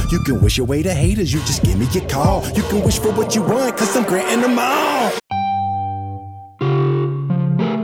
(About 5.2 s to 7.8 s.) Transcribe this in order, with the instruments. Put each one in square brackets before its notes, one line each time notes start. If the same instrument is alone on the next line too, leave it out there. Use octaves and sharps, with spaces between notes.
[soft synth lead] G2 [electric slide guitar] G5
[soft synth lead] C#3 [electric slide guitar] F4 G4
[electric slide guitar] F3
[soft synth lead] A3 [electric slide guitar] G4 G#4 A#4